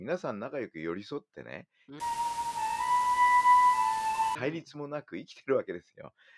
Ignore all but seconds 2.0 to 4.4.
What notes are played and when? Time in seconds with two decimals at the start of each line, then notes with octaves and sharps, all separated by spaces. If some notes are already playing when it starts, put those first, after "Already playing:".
Already playing: A#5
2.55 A5
2.67 A#5
2.78 B5
3.09 B5
3.41 B5
3.72 A5
4.14 C6
4.19 B5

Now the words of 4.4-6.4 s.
対立もなく生きてるわけですよ。